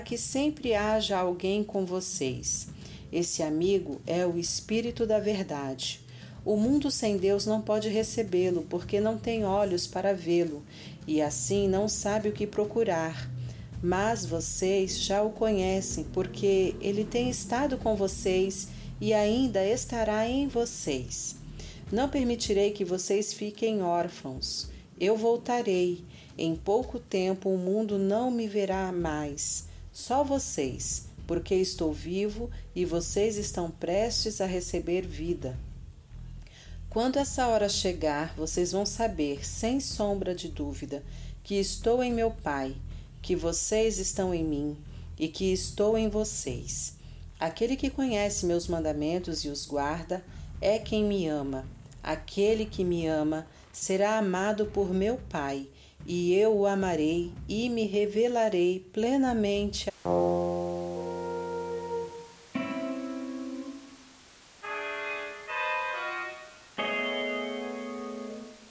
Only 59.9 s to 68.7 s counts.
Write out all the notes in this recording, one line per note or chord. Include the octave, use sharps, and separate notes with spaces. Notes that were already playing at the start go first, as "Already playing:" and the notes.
F2
A#4
C4 C#4 E4 E5 B5
A3 D4 G#4
B4 C5 D#5 A5
F4 F#4 D#5
A3 B3 G#4 C#5 D#5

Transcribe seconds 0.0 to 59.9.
que sempre haja alguém com vocês. Esse amigo é o Espírito da Verdade. O mundo sem Deus não pode recebê-lo, porque não tem olhos para vê-lo, e assim não sabe o que procurar. Mas vocês já o conhecem, porque ele tem estado com vocês e ainda estará em vocês. Não permitirei que vocês fiquem órfãos. Eu voltarei. Em pouco tempo o mundo não me verá mais. Só vocês, porque estou vivo e vocês estão prestes a receber vida. Quando essa hora chegar, vocês vão saber, sem sombra de dúvida, que estou em meu Pai, que vocês estão em mim e que estou em vocês. Aquele que conhece meus mandamentos e os guarda é quem me ama. Aquele que me ama será amado por meu Pai, e eu o amarei e me revelarei plenamente